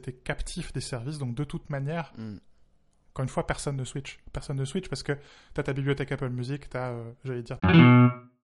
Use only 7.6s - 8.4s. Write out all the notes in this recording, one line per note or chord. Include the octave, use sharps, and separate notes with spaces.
F#2
F#3
E3
B2